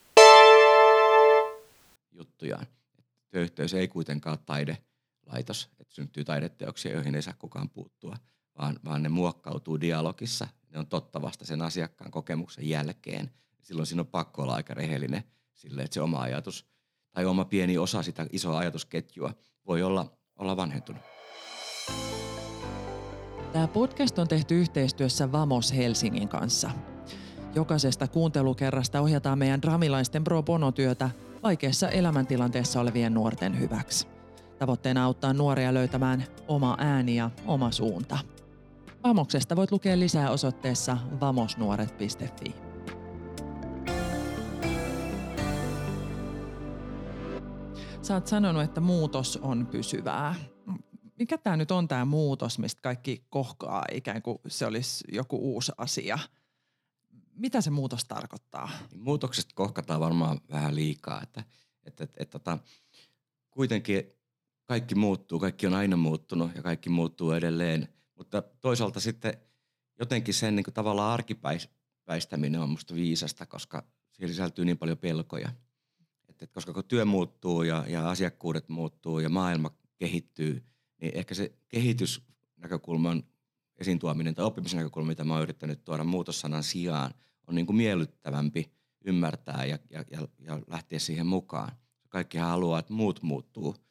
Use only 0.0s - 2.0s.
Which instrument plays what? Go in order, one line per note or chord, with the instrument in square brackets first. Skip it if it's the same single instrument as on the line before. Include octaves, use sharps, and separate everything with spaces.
[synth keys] A4 D5 E5 A5 C6